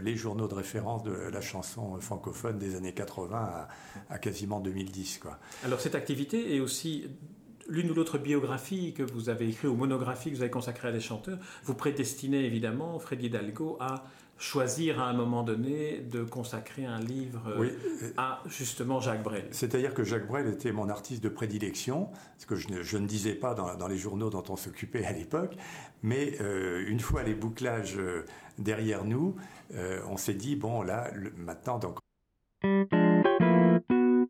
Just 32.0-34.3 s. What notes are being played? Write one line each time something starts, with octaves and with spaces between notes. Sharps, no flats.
G3
F3 G#3 D4
F4 G4 C#5 G5
F3 A3 A#3 E4 F4 B4
B3 F#4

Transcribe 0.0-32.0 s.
les journaux de référence de la chanson francophone des années 80 à, à quasiment 2010. Quoi. Alors cette activité est aussi l'une ou l'autre biographie que vous avez écrite ou monographie que vous avez consacrée à des chanteurs, vous prédestinez évidemment Freddy Hidalgo à choisir à un moment donné de consacrer un livre euh, à justement Jacques Brel. C'est-à-dire que Jacques Brel était mon artiste de prédilection, ce que je ne, disais pas dans, les journaux dont on s'occupait à l'époque, mais euh, une fois les bouclages euh, derrière nous, on s'est dit, bon là, maintenant, donc